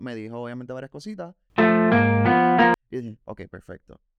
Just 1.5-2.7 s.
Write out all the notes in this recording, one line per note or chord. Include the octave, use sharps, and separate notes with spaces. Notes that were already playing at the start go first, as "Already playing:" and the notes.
F3 A3
G#2 A#3
F3 B3
F3 A#3